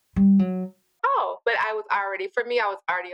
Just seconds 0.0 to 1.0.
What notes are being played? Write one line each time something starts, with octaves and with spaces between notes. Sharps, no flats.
G3
F#3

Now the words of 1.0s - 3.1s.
oh, but I was already for me, I was already